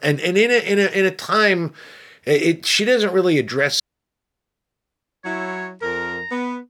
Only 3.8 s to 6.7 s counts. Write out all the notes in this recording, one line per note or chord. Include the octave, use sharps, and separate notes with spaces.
F#3 E4 C#5
F2 A#4 A#5
B3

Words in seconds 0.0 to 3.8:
and, and in a in a in a time it she doesn't really address